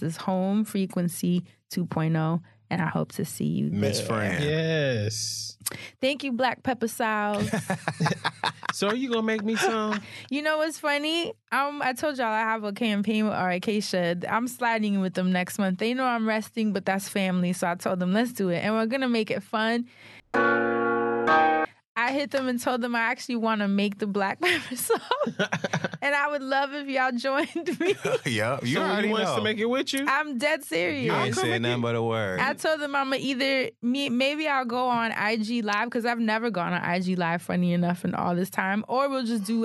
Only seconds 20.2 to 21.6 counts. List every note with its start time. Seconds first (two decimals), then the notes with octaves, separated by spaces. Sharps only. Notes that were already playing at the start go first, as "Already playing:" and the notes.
20.34 A#2 C#4 B4
21.27 D#4 G5 A5 C#6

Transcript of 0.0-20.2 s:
is Home Frequency 2.0. And I hope to see you Miss there. Fran. Yes. Thank you, Black Pepper Sauce. So are you gonna make me some? You know what's funny? Um, I told y'all I have a campaign with Acacia. I'm sliding with them next month. They know I'm resting, but that's family, so I told them let's do it, and we're gonna make it fun.